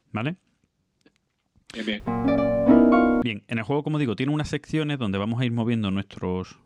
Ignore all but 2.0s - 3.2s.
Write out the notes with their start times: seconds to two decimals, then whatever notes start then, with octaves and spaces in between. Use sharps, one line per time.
2.06 A#2 F#3
2.24 C#4 D5
2.38 D5
2.66 B3 C#4 D#4 E4 A#4
2.92 F4 F5 C#6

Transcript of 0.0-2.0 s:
¿Vale? Bien, bien.